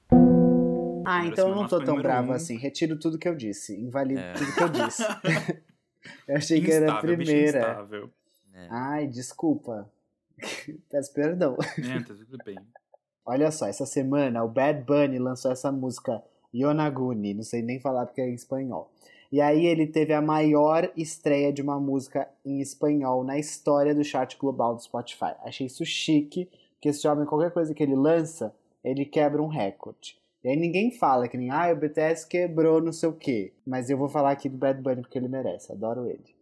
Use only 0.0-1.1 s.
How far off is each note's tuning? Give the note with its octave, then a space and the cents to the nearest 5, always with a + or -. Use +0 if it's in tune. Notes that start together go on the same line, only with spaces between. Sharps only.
F3 +0 B3 +5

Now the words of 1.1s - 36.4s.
Ah, então eu não tô tão bravo um. assim. Retiro tudo que eu disse. Invalido É. tudo que eu disse. eu achei que era a Instável, primeira. instável. É. Ai, desculpa. Peço perdão. É, tá tudo bem. Olha só, essa semana o Bad Bunny lançou essa música Yonaguni, não sei nem falar porque é em espanhol. E aí ele teve a maior estreia de uma música em espanhol na história do chart global do Spotify. Achei isso chique, porque esse homem, qualquer coisa que ele lança, ele quebra um recorde. E aí ninguém fala que nem, ah, o BTS quebrou não sei o quê. Mas eu vou falar aqui do Bad Bunny porque ele merece, adoro ele.